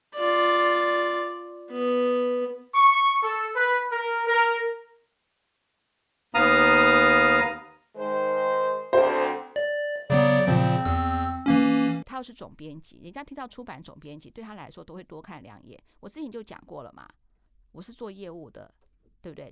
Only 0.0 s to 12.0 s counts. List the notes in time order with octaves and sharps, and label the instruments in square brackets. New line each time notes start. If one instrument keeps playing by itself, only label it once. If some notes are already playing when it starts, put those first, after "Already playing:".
[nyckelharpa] F4 D5
B3
[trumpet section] C#6
A4
B4
A#4
A#4
[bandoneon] D#2 B3 F5 A#5 D#6
[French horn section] D#3 G#3 C5
[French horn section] D2 C4 A4 [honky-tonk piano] C5
[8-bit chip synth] D5
[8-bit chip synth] C#3 F#3 B3 [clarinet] D5
[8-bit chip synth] A#2 C#3 F3 [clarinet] C4
[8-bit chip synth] E2 E6
E3 A#3 C#4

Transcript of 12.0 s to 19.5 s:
她又是总编辑，人家听到出版总编辑，对她来说都会多看两眼。我之前就讲过了嘛，我是做业务的，对不对？